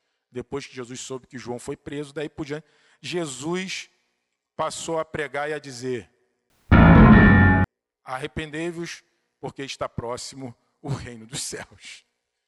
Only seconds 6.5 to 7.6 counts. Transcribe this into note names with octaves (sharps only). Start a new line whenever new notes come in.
A1 D#2
F1 G#3
F#2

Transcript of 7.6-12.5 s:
Arrependei-vos, porque está próximo o reino dos céus.